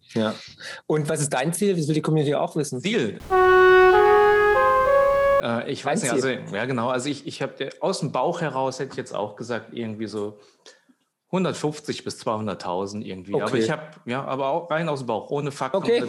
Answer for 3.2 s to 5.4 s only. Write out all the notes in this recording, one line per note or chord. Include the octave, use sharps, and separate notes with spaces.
F#4
G#4
C5
C#5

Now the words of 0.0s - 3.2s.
Ja. Und was ist dein Ziel? Das will die Community auch wissen. Ziel?